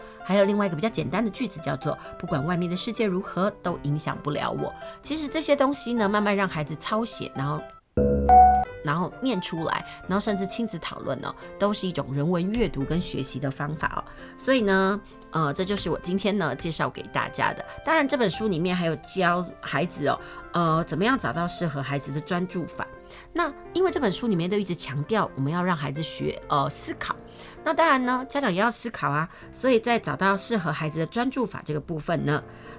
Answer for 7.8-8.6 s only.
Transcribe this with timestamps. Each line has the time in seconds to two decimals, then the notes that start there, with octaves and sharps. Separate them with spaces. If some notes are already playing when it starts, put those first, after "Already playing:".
7.97 C#2
8.29 F#5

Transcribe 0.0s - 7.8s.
还有另外一个比较简单的句子，叫做“不管外面的世界如何，都影响不了我”。其实这些东西呢，慢慢让孩子抄写，然后